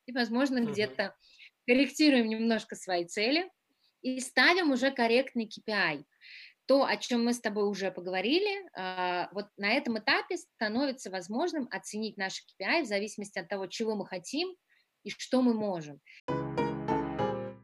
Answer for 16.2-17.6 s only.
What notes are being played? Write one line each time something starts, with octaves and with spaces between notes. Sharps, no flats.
C#2 C#3 E3 G#3 B4
C#2 C#3 E3 G#3 A#4
C#2 C#3 E3 G#3 A4
A#2 G3 C4 G#4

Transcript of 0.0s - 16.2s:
И, возможно, uh-huh. где-то корректируем немножко свои цели и ставим уже корректный KPI. То, о чем мы с тобой уже поговорили, а, вот на этом этапе становится возможным оценить наши KPI в зависимости от того, чего мы хотим и и что мы можем.